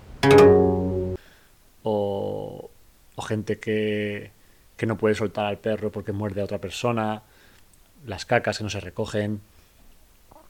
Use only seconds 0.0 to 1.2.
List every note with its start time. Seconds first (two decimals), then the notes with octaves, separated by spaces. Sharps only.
0.23 C#3
0.31 G2
0.38 F#2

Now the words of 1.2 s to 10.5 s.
o, o gente que, que no puede soltar al perro porque muerde a otra persona, las cacas que no se recogen.